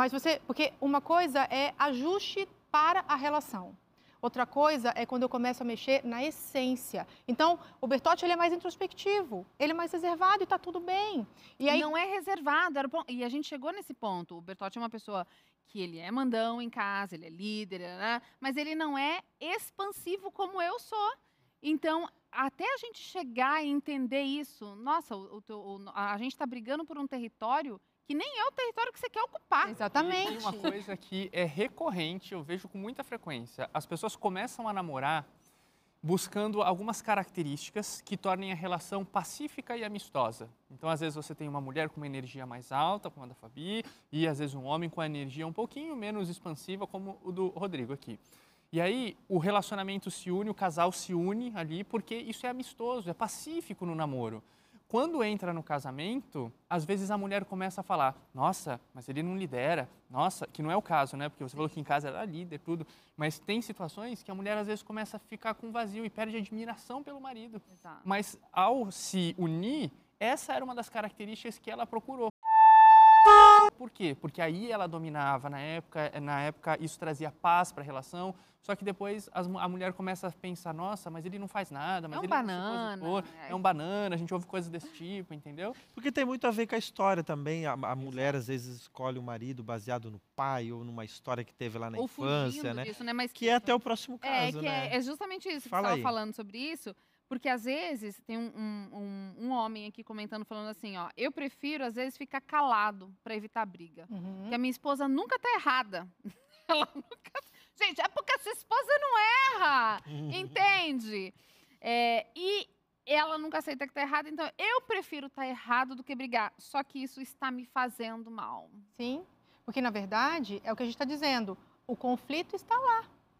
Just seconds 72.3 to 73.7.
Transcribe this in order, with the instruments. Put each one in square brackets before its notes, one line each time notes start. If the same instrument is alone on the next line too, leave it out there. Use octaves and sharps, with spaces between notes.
[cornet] A5
[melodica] G#4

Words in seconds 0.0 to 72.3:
mas você, porque uma coisa é ajuste para a relação. Outra coisa é quando eu começo a mexer na essência. Então, o Bertotti ele é mais introspectivo, ele é mais reservado e está tudo bem. E aí Não é reservado. Era pon- E a gente chegou nesse ponto. O Bertotti é uma pessoa que ele é mandão em casa, ele é líder, né? mas ele não é expansivo como eu sou. Então, até a gente chegar e entender isso, nossa, o, o- a gente está brigando por um território que nem é o território que você quer ocupar. E exatamente. tem uma coisa que é recorrente, eu vejo com muita frequência. As pessoas começam a namorar buscando algumas características que tornem a relação pacífica e amistosa. Então, às vezes, você tem uma mulher com uma energia mais alta, como a da Fabi, e às vezes um homem com a energia um pouquinho menos expansiva, como o do Rodrigo aqui. E aí, o relacionamento se une, o casal se une ali, porque isso é amistoso, é pacífico no namoro. Quando entra no casamento, às vezes a mulher começa a falar: Nossa, mas ele não lidera. Nossa, que não é o caso, né? Porque você falou que em casa era líder, tudo. Mas tem situações que a mulher às vezes começa a ficar com vazio e perde admiração pelo marido. Exato. Mas ao se unir, essa era uma das características que ela procurou.